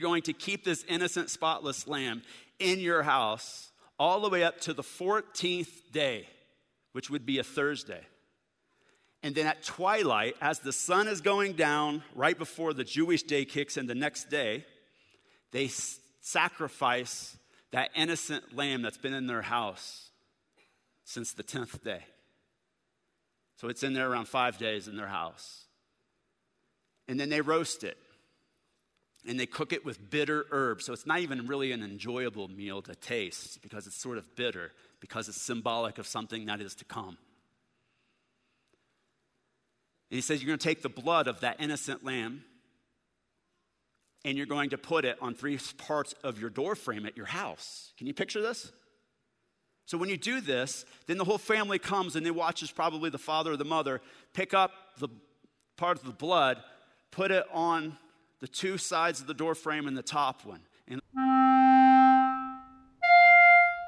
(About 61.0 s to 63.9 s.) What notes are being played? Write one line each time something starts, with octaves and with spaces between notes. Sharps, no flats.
C4
F5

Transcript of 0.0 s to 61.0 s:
going to keep this innocent, spotless lamb in your house all the way up to the 14th day, which would be a Thursday. And then at twilight, as the sun is going down, right before the Jewish day kicks in the next day, they sacrifice that innocent lamb that's been in their house since the 10th day. So it's in there around five days in their house. And then they roast it and they cook it with bitter herbs. So it's not even really an enjoyable meal to taste because it's sort of bitter, because it's symbolic of something that is to come. And he says, You're going to take the blood of that innocent lamb and you're going to put it on three parts of your door frame at your house. Can you picture this? So when you do this, then the whole family comes and they watches probably the father or the mother pick up the part of the blood, put it on the two sides of the door frame and the top one. And